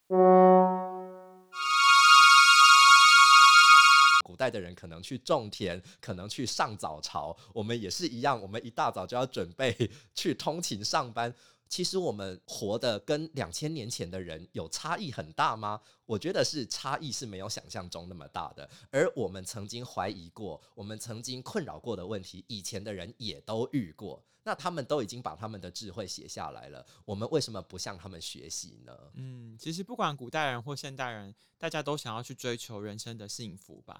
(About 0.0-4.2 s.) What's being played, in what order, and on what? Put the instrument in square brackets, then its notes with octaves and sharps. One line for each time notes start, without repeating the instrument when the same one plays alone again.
[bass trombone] F#3
[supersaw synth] C#6 D#6 F6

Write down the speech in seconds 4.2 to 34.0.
古代的人可能去种田，可能去上早朝，我们也是一样，我们一大早就要准备去通勤上班。其实我们活的跟两千年前的人有差异很大吗？我觉得是差异是没有想象中那么大的。而我们曾经怀疑过，我们曾经困扰过的问题，以前的人也都遇过。那他们都已经把他们的智慧写下来了，我们为什么不向他们学习呢？嗯，其实不管古代人或现代人，大家都想要去追求人生的幸福吧。